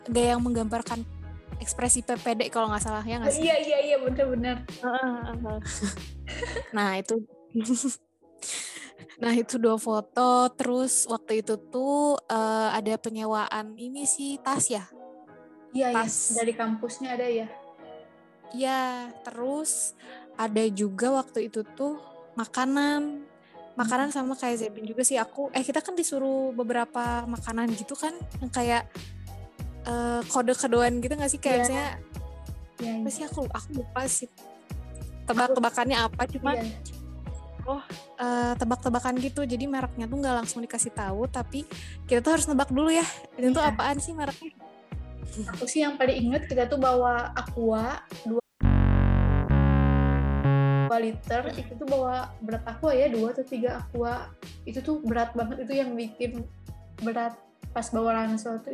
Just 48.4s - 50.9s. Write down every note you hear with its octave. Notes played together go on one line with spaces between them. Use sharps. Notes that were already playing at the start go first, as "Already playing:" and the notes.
F#1
C#2
C#3